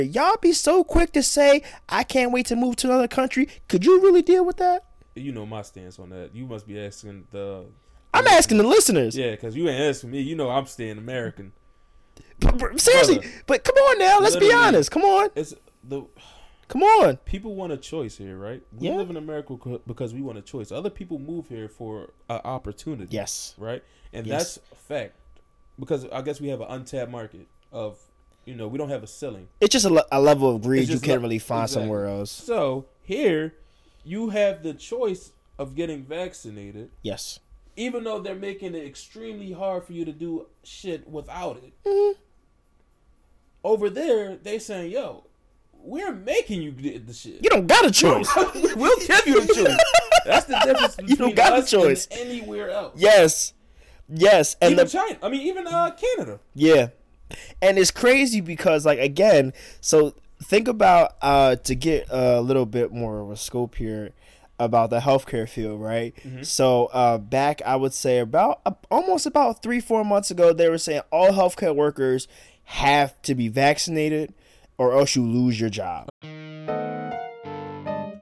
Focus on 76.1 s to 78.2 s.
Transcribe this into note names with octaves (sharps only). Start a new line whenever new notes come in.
D#3
A3 B3 A4 C5 D#5 F#5
A#4 F5
G2 D3 A4
G3 G#3 D5 D#5 A5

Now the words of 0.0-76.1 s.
Y'all be so quick to say I can't wait to move to another country. Could you really deal with that? You know my stance on that. You must be asking the. I'm asking the listeners. Yeah, because you ain't asking me. You know I'm staying American. But- but seriously, Brother. but come on now, let's be honest. Come on. It's the Come on. people want a choice here, right? We Yeah. live in America because we want a choice. Other people move here for an opportunity. Yes. right? And Yes. that's a fact because I guess we have an untapped market of you know we don't have a ceiling. It's just a, le- a level of greed you can't le- really find exactly. somewhere else. So here, you have the choice of getting vaccinated, Yes. even though they're making it extremely hard for you to do shit without it. Mm-hmm. Over there, they saying, "Yo, we're making you get the shit. You don't got a choice. we'll give you the choice." That's the difference You don't got a choice. anywhere else. yes. Yes. And even the China. I mean, even uh, Canada. Yeah. And it's crazy because like again, so think about uh to get a little bit more of a scope here about the healthcare field, right? So uh back I would say about uh, almost about 3 4 months ago they were saying all healthcare workers have to be vaccinated or else you lose your job.